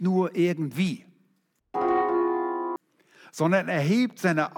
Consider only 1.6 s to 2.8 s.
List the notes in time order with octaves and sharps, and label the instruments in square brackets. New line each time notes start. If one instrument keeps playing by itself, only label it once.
[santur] C4 E4 G#4 [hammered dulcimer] F#4
[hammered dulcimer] F4
F#4
F4